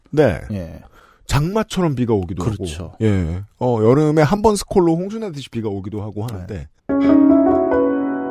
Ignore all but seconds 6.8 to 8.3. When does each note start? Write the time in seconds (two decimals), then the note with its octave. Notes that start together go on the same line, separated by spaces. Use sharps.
6.89 C#4
7.04 C#4
7.09 D#4
7.29 E4
7.46 F#4
7.51 E4
7.71 B4